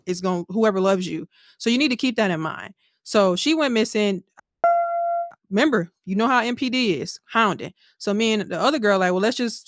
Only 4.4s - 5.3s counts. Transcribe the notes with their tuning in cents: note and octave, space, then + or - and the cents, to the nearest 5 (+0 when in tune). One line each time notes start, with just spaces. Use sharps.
F5 -30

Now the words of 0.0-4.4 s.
is going, whoever loves you. So you need to keep that in mind. So she went missing.